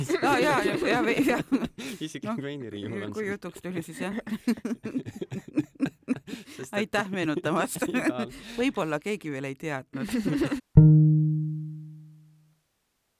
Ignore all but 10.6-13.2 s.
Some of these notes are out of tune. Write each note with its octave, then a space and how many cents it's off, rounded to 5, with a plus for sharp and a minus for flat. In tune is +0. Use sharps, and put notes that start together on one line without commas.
D#3 -15